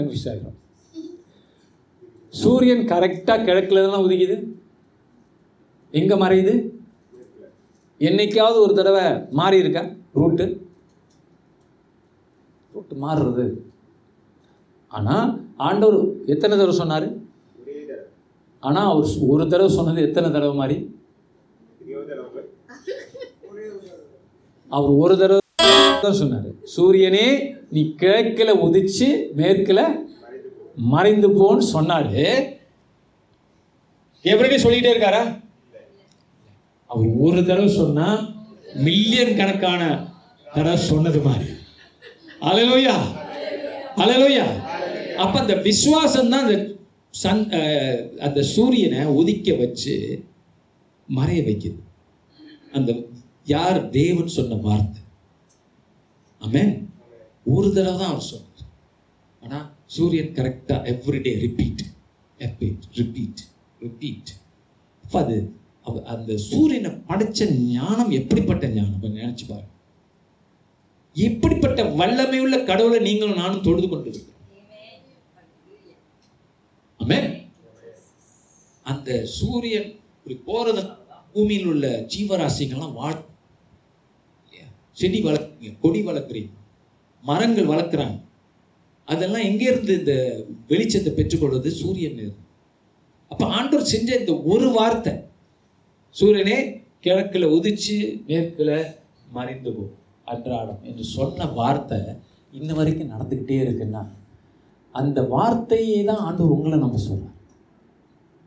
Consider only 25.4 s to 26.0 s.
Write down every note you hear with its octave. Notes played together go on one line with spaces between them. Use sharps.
C#4 E4 G4 D#5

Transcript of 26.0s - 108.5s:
தான் சொன்னார். சூரியனே நீ கிழக்கில் உதிச்சு மேற்கில் மறைந்து போன்னு சொன்னாரு. எவரே சொல்லிட்டே இருக்காரா? அவர் ஒரு தடவை சொன்னா மில்லியன் கணக்கான தடவை சொன்னது மாதிரி. அலலோயா! அலலோயா! அப்ப அந்த விசுவாசம் தான் அந்த சன் அஹ், அந்த சூரியனை உதிக்க வச்சு மறைய வைக்குது. அந்த யார் தேவன் சொன்ன வார்த்தை. ஆமென். ஒரு தடவை தான் அவர் சொன்னார். ஆனால் சூரியன் கரெக்டாக everyday repeat repeat repeat repeat அப்போ அது அந்த சூரியனை படைச்ச ஞானம் எப்படிப்பட்ட ஞானம்? நினைச்சு பாருங்க. எப்படிப்பட்ட வல்லமை உள்ள கடவுளை நீங்களும் நானும் தொழுது கொண்டு இருக்கிறோம் அந்த சூரியன் இப்படி போறது பூமியில் உள்ள ஜீவராசிகள்லாம் வா செடி வளர்க்குறீங்க கொடி வளர்க்குறீங்க. மரங்கள் வளர்க்குறாங்க. அதெல்லாம் எங்கேருந்து இந்த வெளிச்சத்தை பெற்றுக்கொள்வது? சூரியன் இருந்து அப்போ ஆண்டோர் செஞ்ச இந்த ஒரு வார்த்தை சூரியனே கிழக்கில் உதிச்சு மேற்கில் மறைந்து போ அன்றாடம் என்று சொன்ன வார்த்தை இன்ன வரைக்கும் நடந்துக்கிட்டே இருக்குன்னா அந்த வார்த்தையை தான் ஆண்டவர் உங்களை நம்ம சொல்றார்